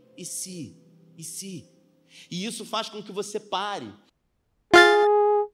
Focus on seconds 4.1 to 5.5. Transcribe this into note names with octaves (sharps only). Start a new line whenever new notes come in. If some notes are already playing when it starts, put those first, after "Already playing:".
F4 G#4 F5 A6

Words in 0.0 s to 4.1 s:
e se, e se. E isso faz com que você pare,